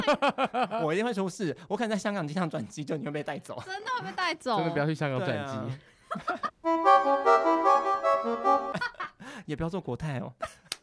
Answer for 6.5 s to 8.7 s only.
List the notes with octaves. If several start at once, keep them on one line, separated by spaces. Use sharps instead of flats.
E4
G4 C#5 G5
C#4
G4 A#4 E5
E4
G4 C#5 G#5
G4
C#5 E5
A#3
C#4 G4